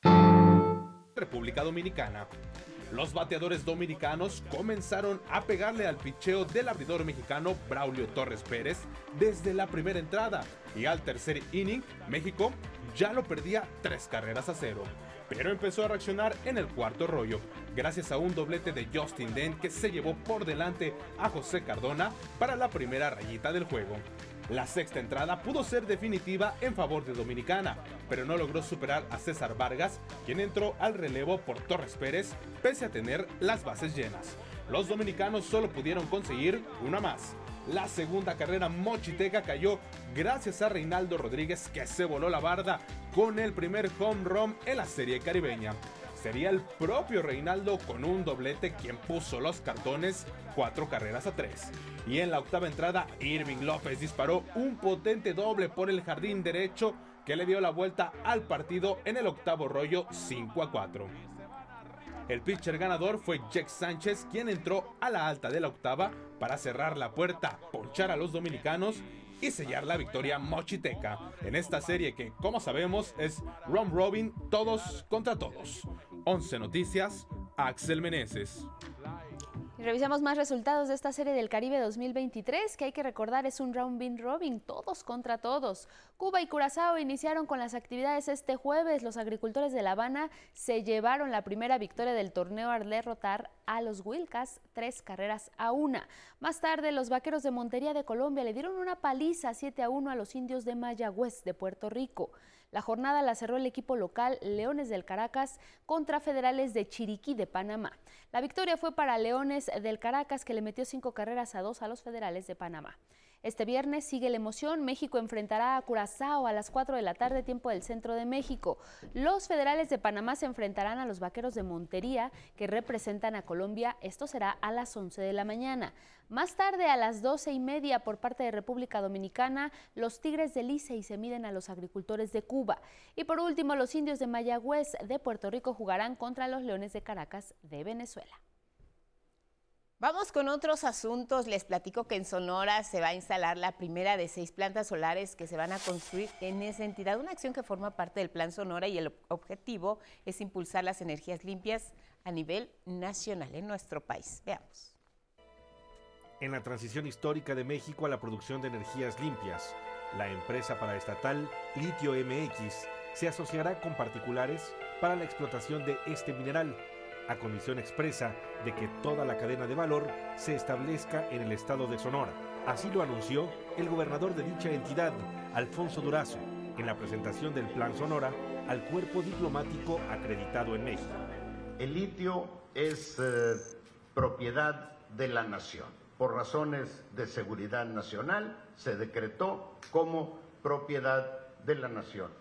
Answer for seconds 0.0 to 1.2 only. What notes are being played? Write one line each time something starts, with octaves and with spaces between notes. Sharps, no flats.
G2 F3 A4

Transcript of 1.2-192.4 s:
República Dominicana. Los bateadores dominicanos comenzaron a pegarle al picheo del abridor mexicano Braulio Torres Pérez desde la primera entrada y al tercer inning México ya lo perdía 3 carreras a 0. Pero empezó a reaccionar en el cuarto rollo, gracias a un doblete de Justin Dent que se llevó por delante a José Cardona para la primera rayita del juego. La sexta entrada pudo ser definitiva en favor de Dominicana, pero no logró superar a César Vargas, quien entró al relevo por Torres Pérez, pese a tener las bases llenas. Los dominicanos solo pudieron conseguir una más. La segunda carrera mochiteca cayó gracias a Reinaldo Rodríguez que se voló la barda con el primer home run en la serie caribeña. Sería el propio Reinaldo con un doblete quien puso los cartones cuatro carreras a tres. Y en la octava entrada, Irving López disparó un potente doble por el jardín derecho que le dio la vuelta al partido en el octavo rollo 5 a 4. El pitcher ganador fue Jack Sánchez, quien entró a la alta de la octava para cerrar la puerta, ponchar a los dominicanos y sellar la victoria mochiteca en esta serie que, como sabemos, es Ron Robin todos contra todos. 11 Noticias, Axel Meneses. Revisamos más resultados de esta serie del Caribe 2023, que hay que recordar es un round bin robin, todos contra todos. Cuba y Curazao iniciaron con las actividades este jueves. Los agricultores de La Habana se llevaron la primera victoria del torneo al derrotar a los Wilcas tres carreras a una. Más tarde, los vaqueros de Montería de Colombia le dieron una paliza 7 a 1 a los indios de Mayagüez de Puerto Rico. La jornada la cerró el equipo local Leones del Caracas contra Federales de Chiriquí de Panamá. La victoria fue para Leones del Caracas que le metió cinco carreras a dos a los Federales de Panamá. Este viernes sigue la emoción. México enfrentará a Curazao a las 4 de la tarde, tiempo del centro de México. Los federales de Panamá se enfrentarán a los vaqueros de Montería, que representan a Colombia. Esto será a las 11 de la mañana. Más tarde, a las 12 y media, por parte de República Dominicana, los Tigres de Licey se miden a los agricultores de Cuba. Y por último, los indios de Mayagüez de Puerto Rico jugarán contra los Leones de Caracas de Venezuela. Vamos con otros asuntos. Les platico que en Sonora se va a instalar la primera de seis plantas solares que se van a construir en esa entidad, una acción que forma parte del Plan Sonora y el objetivo es impulsar las energías limpias a nivel nacional en nuestro país. Veamos. En la transición histórica de México a la producción de energías limpias, la empresa paraestatal Litio MX se asociará con particulares para la explotación de este mineral a condición expresa de que toda la cadena de valor se establezca en el estado de Sonora. Así lo anunció el gobernador de dicha entidad, Alfonso Durazo, en la presentación del Plan Sonora al cuerpo diplomático acreditado en México. El litio es eh, propiedad de la nación. Por razones de seguridad nacional se decretó como propiedad de la nación.